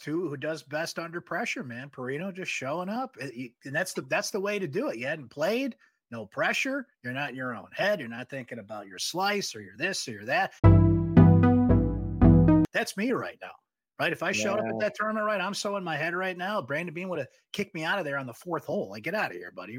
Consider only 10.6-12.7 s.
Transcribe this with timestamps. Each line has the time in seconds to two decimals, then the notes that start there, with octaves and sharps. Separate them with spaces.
10.64 A1 G2 E3 E4
11.17 A1 G2 E3 B3
11.43 B3
11.69 A1 G2 E3
12.21 A1 G2 E3 B3
12.48 D#4